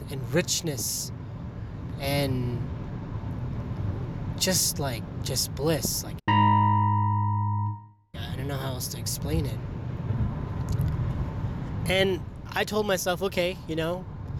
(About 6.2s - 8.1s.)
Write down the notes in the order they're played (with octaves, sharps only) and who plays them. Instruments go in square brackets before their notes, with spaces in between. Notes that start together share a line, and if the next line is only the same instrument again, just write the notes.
[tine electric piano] G#2 A#5 B5